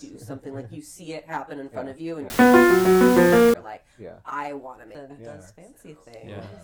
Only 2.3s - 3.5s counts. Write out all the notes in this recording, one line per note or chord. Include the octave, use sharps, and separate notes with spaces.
B3
F4
F#3
F#3
B3
F3
A#3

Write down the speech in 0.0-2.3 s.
do something. Like you see it happen in front Yeah, of you, and yeah.